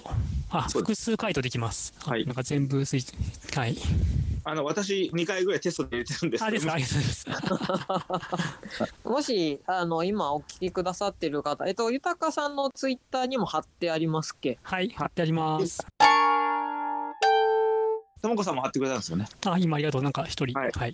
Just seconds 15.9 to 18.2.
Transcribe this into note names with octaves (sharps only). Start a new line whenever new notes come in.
D4 A#4 G#5 A5 C#6
A4 G5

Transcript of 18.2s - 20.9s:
ともこさんも貼ってくれたんですよね。あ、今ありがとう。なんか一人。はいはい。